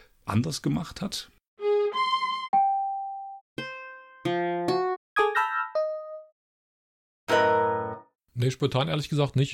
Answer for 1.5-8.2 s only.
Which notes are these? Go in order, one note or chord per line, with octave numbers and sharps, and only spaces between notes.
G#4
C6
G5
C5
F3
F#4
G#4 A4 G#5 D6 D#6 G#6
A5 B5 E6 F6 G6 A#6
D#5
F#2 A2 A#4 B4 D#5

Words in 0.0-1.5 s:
anders gemacht hat?